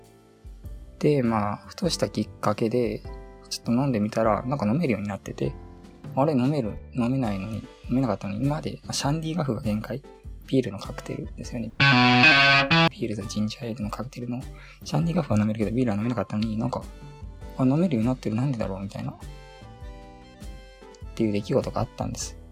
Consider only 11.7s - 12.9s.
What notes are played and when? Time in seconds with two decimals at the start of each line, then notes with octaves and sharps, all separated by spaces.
11.81 C#3
11.92 B2
12.23 D#3
12.31 C#3
12.71 E3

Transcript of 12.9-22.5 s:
ビールとジンジャーエールのカクテルの、シャンディガフは飲めるけど、ビールは飲めなかったのに、なんか、あ、飲めるようになってる、なんでだろう？みたいな。っていう出来事があったんです。